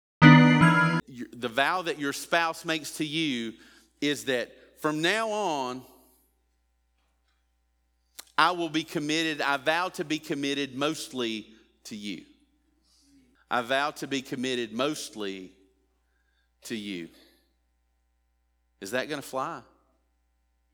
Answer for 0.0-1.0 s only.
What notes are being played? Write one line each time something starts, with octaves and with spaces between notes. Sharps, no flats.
D#3 B3 D4 C7 F#7
E3 F6 G#6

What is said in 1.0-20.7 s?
the vow that your spouse makes to you is that from now on, I will be committed, I vow to be committed mostly to you. I vow to be committed mostly to you. Is that going to fly?